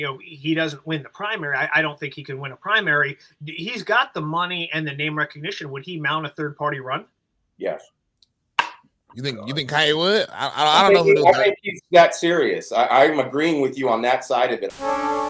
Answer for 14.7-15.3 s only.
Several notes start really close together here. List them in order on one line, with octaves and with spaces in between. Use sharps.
C#4 A4 D4